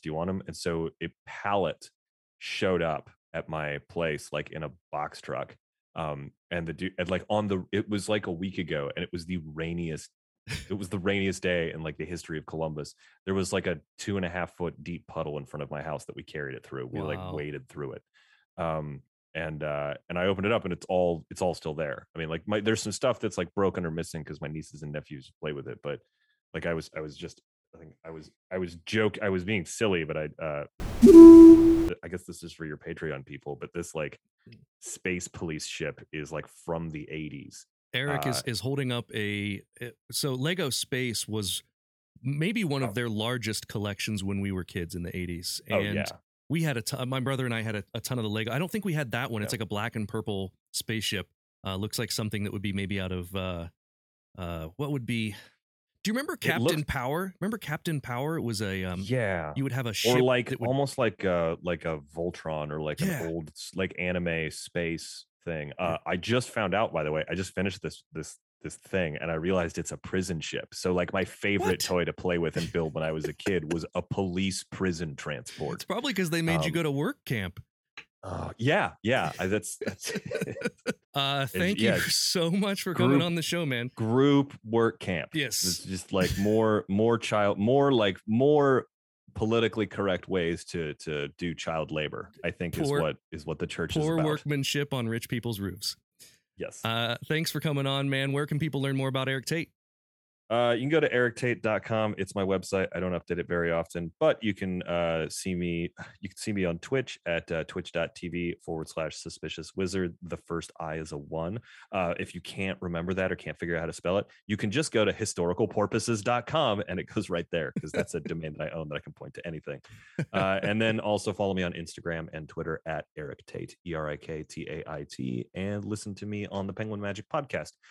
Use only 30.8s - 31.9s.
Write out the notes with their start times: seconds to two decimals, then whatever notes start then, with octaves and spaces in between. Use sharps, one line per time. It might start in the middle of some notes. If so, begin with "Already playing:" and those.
31.02 A#3
31.07 G4
31.12 E4